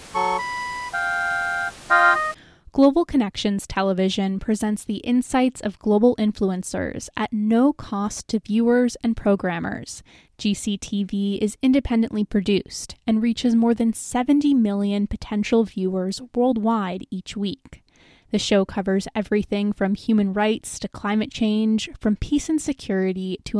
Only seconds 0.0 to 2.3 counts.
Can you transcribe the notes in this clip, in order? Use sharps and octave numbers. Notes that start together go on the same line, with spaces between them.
F#3 A4 C#6
B5
F5 G5
F4 D#5 F5 G5
D#5